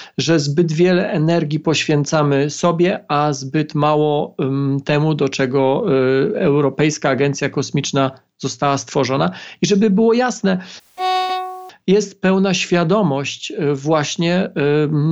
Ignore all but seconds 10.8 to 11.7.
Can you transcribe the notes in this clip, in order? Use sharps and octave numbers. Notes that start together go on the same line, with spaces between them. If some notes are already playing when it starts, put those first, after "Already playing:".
F#4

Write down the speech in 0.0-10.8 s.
że zbyt wiele energii poświęcamy sobie, a zbyt mało ym, temu, do czego y, Europejska Agencja Kosmiczna została stworzona. I żeby było jasne,